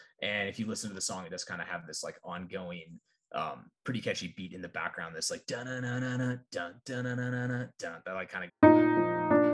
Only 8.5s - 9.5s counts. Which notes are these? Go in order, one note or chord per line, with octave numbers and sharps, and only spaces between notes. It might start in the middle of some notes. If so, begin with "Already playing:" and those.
A#2 D#4
F3
A#2 D4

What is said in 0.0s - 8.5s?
And if you listen to the song, it does kind of have this like ongoing, um, pretty catchy beat in the background. This like dun dun dun dun dun dun dun dun dun that like kind of